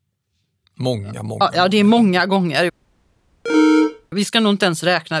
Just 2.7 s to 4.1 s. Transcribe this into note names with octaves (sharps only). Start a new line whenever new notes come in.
D#4 A4 A#4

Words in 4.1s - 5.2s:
Vi ska nog inte ens räkna.